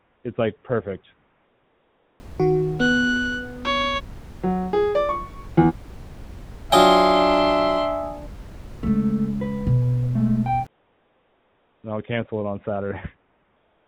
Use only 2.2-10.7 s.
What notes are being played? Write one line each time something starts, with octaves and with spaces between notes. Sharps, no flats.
D#3 F#4
B3 F#6
C#5
F#3
G#4
D5
C#6
E2
F#3 D4 F4 E5 G5 G#5 C6 D#6
C#3 G#3 A3
B4
B2
G#3 A3
G5